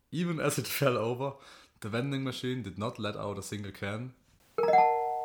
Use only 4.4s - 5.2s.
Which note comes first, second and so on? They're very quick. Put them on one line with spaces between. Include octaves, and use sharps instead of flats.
A#4 A#5 D#5 F#5 A5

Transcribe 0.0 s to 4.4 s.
Even as it fell over, the vending machine did not let out a single can.